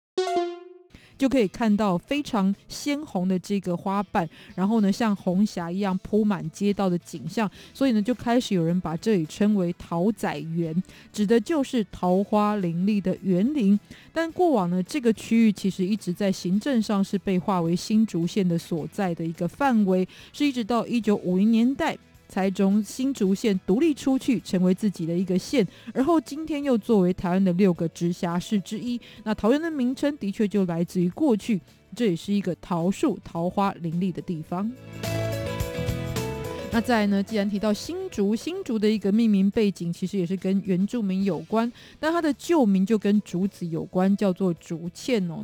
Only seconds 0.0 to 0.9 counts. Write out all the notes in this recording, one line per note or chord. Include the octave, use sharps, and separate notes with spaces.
F#4
F5
F4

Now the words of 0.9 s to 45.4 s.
就可以看到非常鲜红的这个花瓣，然后呢，像红霞一样铺满街道的景象，所以呢，就开始有人把这里称为桃仔园，指的就是桃花林立的园林。但过往呢，这个区域其实一直在行政上是被划为新竹县的所在的一个范围，是一直到一九五零年代。才从新竹县独立出去，成为自己的一个县，而后今天又作为台湾的六个直辖市之一。那桃园的名称的确就来自于过去，这也是一个桃树、桃花林立的地方。那再呢？既然提到新竹，新竹的一个命名背景其实也是跟原住民有关，但它的旧名就跟竹子有关，叫做竹堑哦。